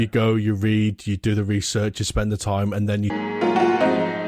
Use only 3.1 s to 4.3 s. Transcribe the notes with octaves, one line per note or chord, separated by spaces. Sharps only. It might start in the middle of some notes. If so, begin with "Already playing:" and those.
Already playing: G#2 F#3 A#3 G#4
G#2 F#3 A#3 F4
F#4
F4
G#2 F3 C4 D#4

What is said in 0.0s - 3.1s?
you go, you read, you do the research, you spend the time, and then you